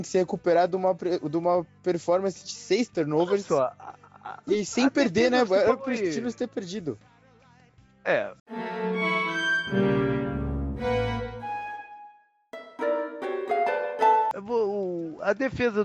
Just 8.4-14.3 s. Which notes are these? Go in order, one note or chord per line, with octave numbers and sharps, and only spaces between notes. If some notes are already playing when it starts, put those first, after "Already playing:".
F#3 A3 A#3
E3 E4 C#6
G6
B1 A#2 C#3 G3 A#3
C#2 A2
A1 A#3 B4 F#5
G#5
E5
D#4 E4 A#4 D5
F#4 G4 C5 C#5
F#4 G#4 F5
B4 C5 D5 A5
A4 B4 E5 A5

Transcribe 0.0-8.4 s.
que se recuperar de uma, de uma performance de seis turnovers. Nossa, a, a, e sem perder, né? Era pro Steelers ter perdido. É,